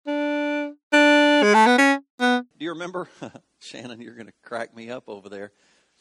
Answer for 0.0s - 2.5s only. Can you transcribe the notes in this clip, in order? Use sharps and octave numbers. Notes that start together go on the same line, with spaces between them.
D4
D4
G#3
A3
B3
C#4
B3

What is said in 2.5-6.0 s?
Do you remember? Shannon, you're going to crack me up over there.